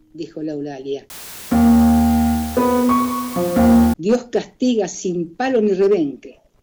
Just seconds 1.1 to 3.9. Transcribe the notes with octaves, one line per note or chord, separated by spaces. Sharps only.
D#2
B3
C#6
F3
D#2